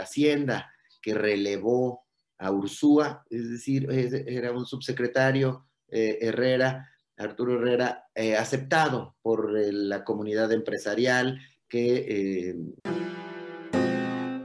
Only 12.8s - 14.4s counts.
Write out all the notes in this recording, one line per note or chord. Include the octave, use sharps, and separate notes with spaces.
E3 F3 G3
B2 F3 G#3 C4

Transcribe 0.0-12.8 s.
Hacienda que relevó a Ursúa, es decir, era un subsecretario eh, Herrera, Arturo Herrera, eh, aceptado por eh, la comunidad empresarial, que